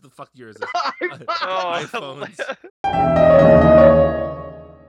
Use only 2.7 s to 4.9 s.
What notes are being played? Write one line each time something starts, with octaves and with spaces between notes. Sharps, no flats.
G5
E1 E5
D#5
C#5
D#2 C#3 E3 D#5
D#5
C#5